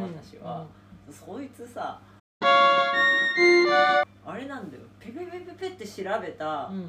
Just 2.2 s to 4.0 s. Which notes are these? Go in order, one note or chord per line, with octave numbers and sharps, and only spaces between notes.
C#5 F5
A#6
F4 C7
D5 F#5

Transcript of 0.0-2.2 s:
私は、そいつさ